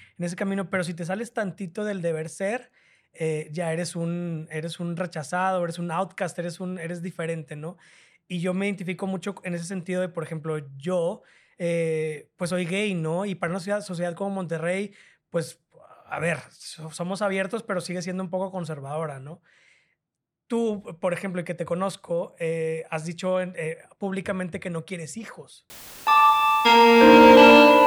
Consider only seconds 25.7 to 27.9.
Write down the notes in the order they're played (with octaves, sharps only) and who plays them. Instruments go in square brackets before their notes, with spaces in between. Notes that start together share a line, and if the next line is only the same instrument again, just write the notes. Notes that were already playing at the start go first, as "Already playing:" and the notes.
[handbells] A5 D6
[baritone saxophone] A#3
[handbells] D4 D#4 C5
[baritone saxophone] D4 [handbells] B5